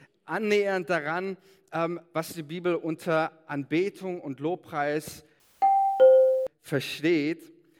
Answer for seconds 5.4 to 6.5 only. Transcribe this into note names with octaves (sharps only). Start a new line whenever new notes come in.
G5
C5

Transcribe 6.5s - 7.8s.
versteht.